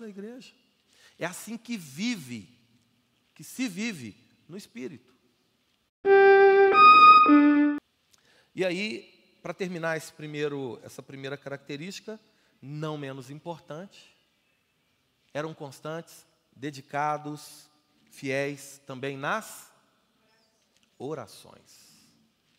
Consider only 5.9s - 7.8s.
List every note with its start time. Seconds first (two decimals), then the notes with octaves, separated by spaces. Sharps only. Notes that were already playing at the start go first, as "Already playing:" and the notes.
6.06 G4
6.75 D#6
7.29 D4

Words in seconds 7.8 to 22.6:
E aí, para terminar esse primeiro, essa primeira característica, não menos importante, eram constantes, dedicados, fiéis também nas orações.